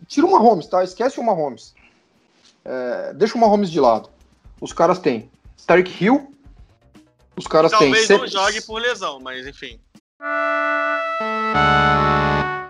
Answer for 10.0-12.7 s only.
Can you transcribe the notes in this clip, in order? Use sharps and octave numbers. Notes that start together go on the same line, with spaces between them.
D4 E5
A3
D2 G#3 D4 F#5 E6
F#4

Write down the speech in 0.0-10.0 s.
Tira uma Mahomes, tá? Esquece o Mahomes. É, deixa o Mahomes de lado. Os caras têm Tarek Hill. Os caras Talvez têm. Talvez não jogue por lesão, mas enfim.